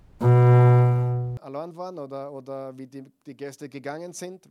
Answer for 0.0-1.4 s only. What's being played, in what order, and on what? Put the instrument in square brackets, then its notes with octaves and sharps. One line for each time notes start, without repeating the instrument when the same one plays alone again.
[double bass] B2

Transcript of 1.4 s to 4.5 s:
allein waren oder, oder wie die, die Gäste gegangen sind?